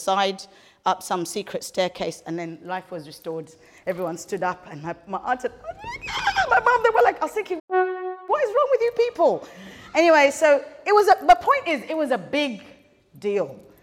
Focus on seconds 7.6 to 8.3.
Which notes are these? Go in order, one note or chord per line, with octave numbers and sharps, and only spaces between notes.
F#4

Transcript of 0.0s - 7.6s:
side, up some secret staircase, and then life was restored. Everyone stood up, and my, my aunt said, oh my mom, they were like, I was thinking,